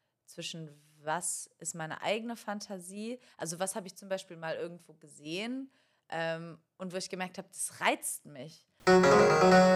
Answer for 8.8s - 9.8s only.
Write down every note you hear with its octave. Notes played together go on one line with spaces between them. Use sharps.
F#3 F#4
C#3 C#4
G#2 G#3
D#3
D#3
F#3
F#3 F#4